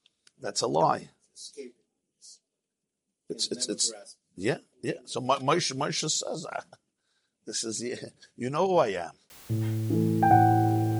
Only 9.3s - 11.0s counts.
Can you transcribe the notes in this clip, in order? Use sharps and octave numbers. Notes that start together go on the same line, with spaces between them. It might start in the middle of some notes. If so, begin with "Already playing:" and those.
A2
E3 A3
G5
A2 F#5